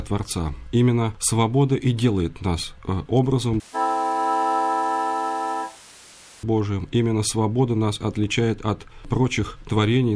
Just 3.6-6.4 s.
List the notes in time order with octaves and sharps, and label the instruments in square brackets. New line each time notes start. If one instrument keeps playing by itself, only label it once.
[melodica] C4 E4 A4